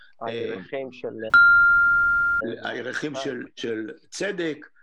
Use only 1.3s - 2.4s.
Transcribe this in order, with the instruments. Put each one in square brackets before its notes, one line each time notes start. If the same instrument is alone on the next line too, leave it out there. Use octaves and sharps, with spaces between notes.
[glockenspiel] F6